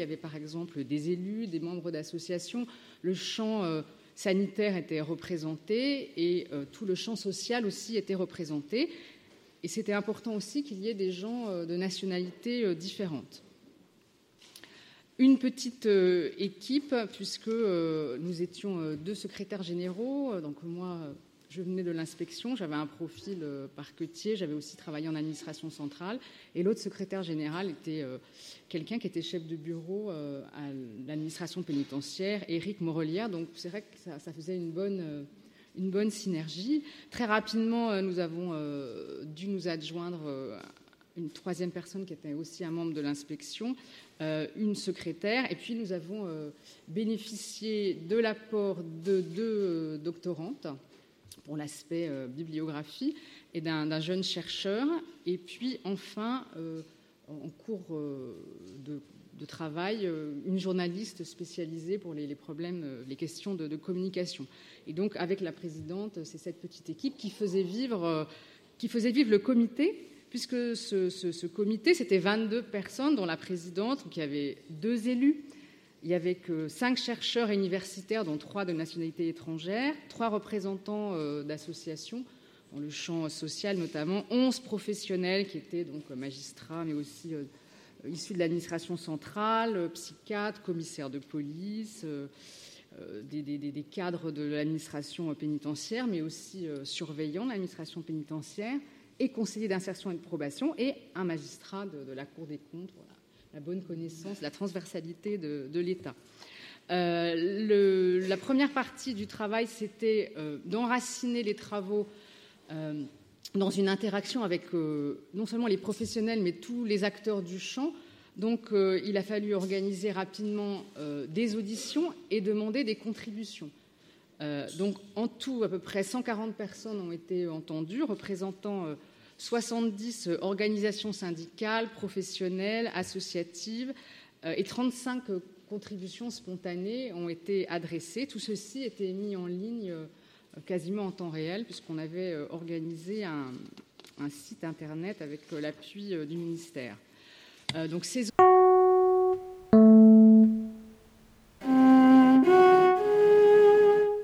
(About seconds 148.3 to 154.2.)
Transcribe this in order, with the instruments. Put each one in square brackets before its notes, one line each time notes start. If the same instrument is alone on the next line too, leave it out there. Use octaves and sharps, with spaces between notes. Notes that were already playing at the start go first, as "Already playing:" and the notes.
[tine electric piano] F#4
A3
[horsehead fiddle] C4
F#4
G#4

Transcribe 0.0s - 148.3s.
avait par exemple des élus, des membres d'associations. Le champ sanitaire était représenté et tout le champ social aussi était représenté. Et c'était important aussi qu'il y ait des gens de nationalités différentes. Une petite équipe, puisque nous étions deux secrétaires généraux, donc moi je venais de l'inspection, j'avais un profil euh, parquetier, j'avais aussi travaillé en administration centrale. Et l'autre secrétaire général était euh, quelqu'un qui était chef de bureau euh, à l'administration pénitentiaire, Éric Morelière. Donc c'est vrai que ça, faisait une bonne, une bonne synergie. Très rapidement, nous avons dû nous adjoindre une troisième personne qui était aussi un membre de l'inspection, une secrétaire, et puis nous avons bénéficié de l'apport de deux doctorantes pour l'aspect euh, bibliographie, et d'un jeune chercheur. Et puis enfin, euh, en cours euh, de, travail, une journaliste spécialisée pour les, problèmes, les questions de, communication. Et donc, avec la présidente, c'est cette petite équipe qui faisait vivre, qui faisait vivre le comité, puisque ce, ce comité, c'était 22 personnes, dont la présidente, qui avait deux élus, il y avait que cinq chercheurs universitaires, dont trois de nationalité étrangère, trois représentants euh, d'associations, dans le champ social notamment, onze professionnels qui étaient donc magistrats, mais aussi euh, issus de l'administration centrale, euh, psychiatres, commissaires de police, des, cadres de l'administration pénitentiaire, mais aussi surveillants de l'administration pénitentiaire, et conseillers d'insertion et de probation, et un magistrat de, la Cour des comptes. La bonne connaissance, la transversalité de, l'État. Euh, la première partie du travail, c'était euh, d'enraciner les travaux euh, dans une interaction avec non seulement les professionnels, mais tous les acteurs du champ, Donc il a fallu organiser rapidement des auditions et demander des contributions. donc en tout, à peu près 140 personnes ont été entendues, représentant 70 organisations syndicales, professionnelles, associatives et 35 contributions spontanées ont été adressées. Tout ceci était mis en ligne quasiment en temps réel, puisqu'on avait euh, organisé un, site internet avec euh, l'appui euh, du ministère. donc ces